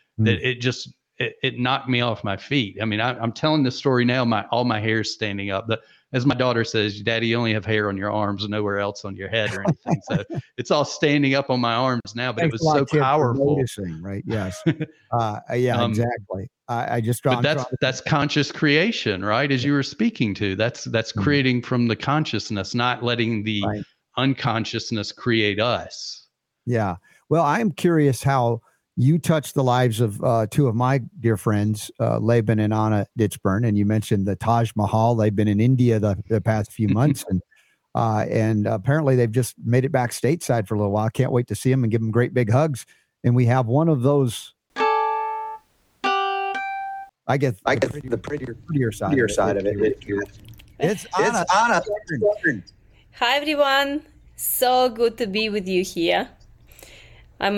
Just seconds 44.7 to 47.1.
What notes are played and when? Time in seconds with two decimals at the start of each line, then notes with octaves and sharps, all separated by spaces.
44.76 A4 D5 G#5
46.04 G4 F#5
46.54 G5